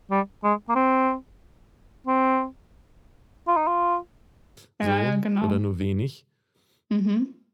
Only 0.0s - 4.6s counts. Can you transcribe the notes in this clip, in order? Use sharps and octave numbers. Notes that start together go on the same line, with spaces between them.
G3
G#3
A#3
C4
C4
F4
D#4
F4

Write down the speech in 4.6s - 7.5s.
Ja, so, ja, genau. Oder nur wenig. Mhm.